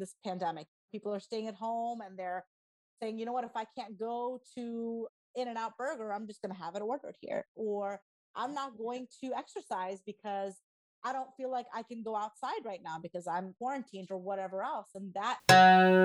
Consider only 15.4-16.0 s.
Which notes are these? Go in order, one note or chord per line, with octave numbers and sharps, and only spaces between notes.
F#3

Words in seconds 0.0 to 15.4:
this pandemic. People are staying at home and they're saying, you know what, if I can't go to In-N-Out Burger, I'm just going to have it ordered here. Or I'm not going to exercise because I don't feel like I can go outside right now because I'm quarantined or whatever else. And that